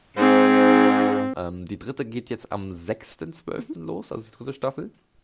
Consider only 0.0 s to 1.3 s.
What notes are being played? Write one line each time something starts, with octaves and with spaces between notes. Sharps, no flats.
G#2 C4